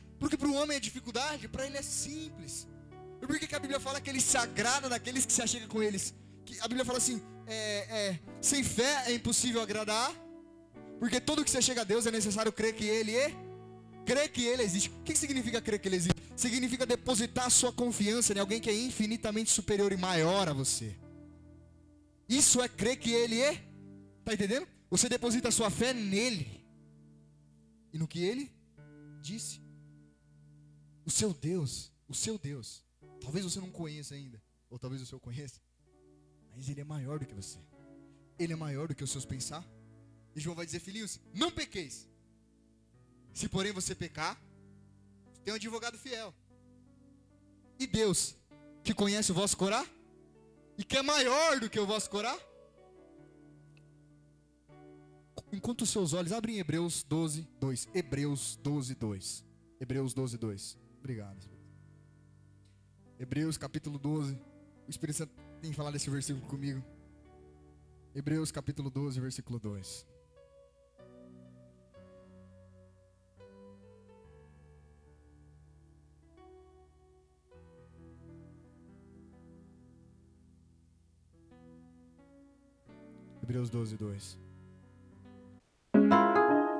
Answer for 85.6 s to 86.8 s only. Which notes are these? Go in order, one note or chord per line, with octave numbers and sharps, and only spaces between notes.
G#3 C#4
E4 F4 A#4
G#4
D4 D#5